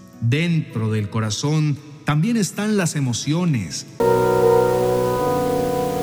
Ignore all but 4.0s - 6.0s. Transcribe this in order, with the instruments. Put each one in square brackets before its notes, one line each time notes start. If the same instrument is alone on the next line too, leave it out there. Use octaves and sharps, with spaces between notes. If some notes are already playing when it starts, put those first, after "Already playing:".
Already playing: [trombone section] B1 B2 F#3 B3 A#4
A#4
B3
F#2 D3 A#3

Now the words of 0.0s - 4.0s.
Dentro del corazón también están las emociones,